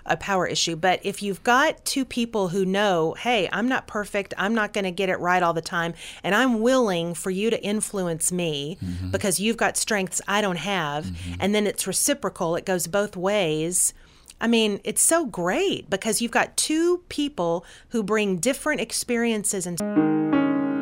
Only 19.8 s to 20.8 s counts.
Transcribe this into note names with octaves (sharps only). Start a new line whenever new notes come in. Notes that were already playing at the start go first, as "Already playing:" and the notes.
Already playing: G#3
D#3
C#4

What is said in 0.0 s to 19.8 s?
a power issue. But if you've got two people who know, hey, I'm not perfect, I'm not going to get it right all the time, and I'm willing for you to influence me Mm-hmm. because you've got strengths I don't have, and then it's reciprocal, it goes both ways. I mean, it's so great because you've got two people who bring different experiences and